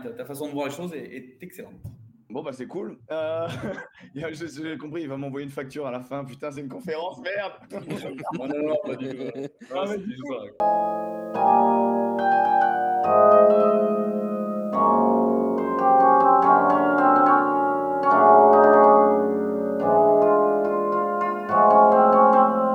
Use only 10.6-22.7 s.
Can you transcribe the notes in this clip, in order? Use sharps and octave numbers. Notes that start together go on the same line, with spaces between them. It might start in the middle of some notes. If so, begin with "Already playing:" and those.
Already playing: A2 F3 A3 D#5 G#5
A#2 G3 A#3 G#5
G5
G#5
G5
F#5
G#2 F3 A3 D#5
D#5
E5
D#5
F#2 C#3 F3 A#3 C#5
C5
G4
C#4
C4
F#2 D3 F#3 C#4
C#4
C4
C4
C#4
C#4
F#2 C#3 F#3 A3 D4
D#4
D4
C#4
D4
G#2 E3 G#3 D4
F4
F4
F4
F4
A2 F3 G#3 F#4
C#4
C4
C#4
C4